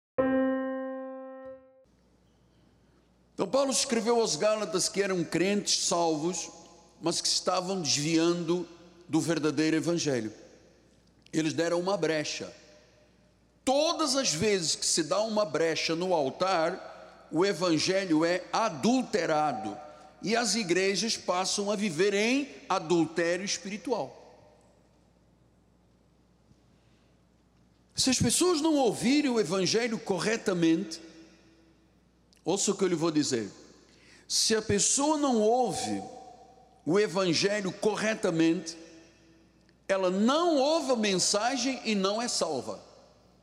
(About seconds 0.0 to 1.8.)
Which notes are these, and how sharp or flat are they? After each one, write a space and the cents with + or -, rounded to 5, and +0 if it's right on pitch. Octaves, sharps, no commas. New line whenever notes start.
C4 +10